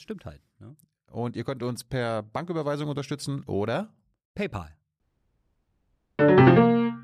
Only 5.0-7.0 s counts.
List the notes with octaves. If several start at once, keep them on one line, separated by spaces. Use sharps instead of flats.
D3
F#3
C3
F3
A#3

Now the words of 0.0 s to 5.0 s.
Stimmt halt. Ne? Und ihr könnt uns per Banküberweisung unterstützen oder PayPal.